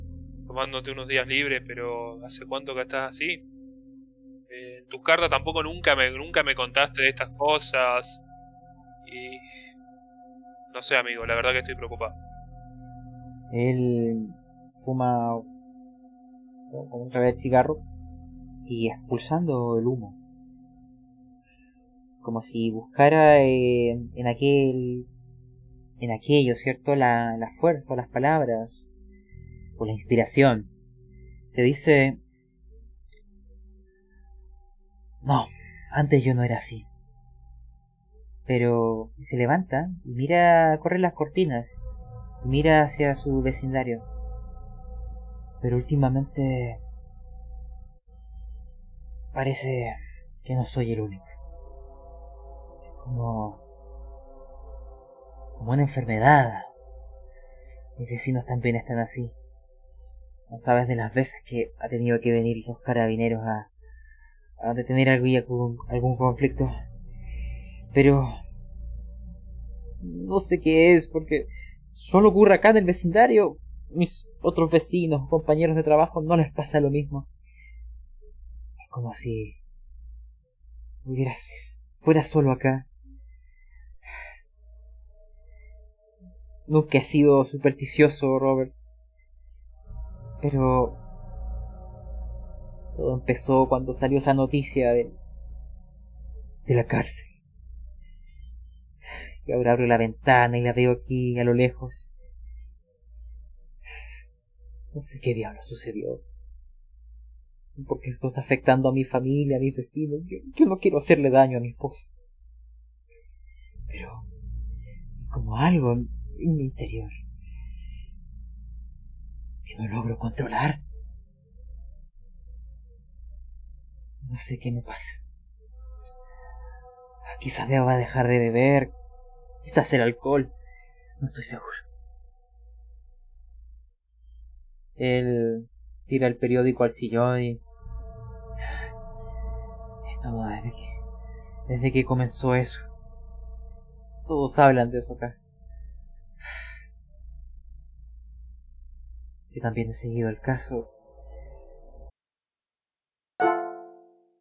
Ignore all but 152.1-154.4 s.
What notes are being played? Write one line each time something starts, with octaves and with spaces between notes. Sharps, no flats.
F4 A4 F#5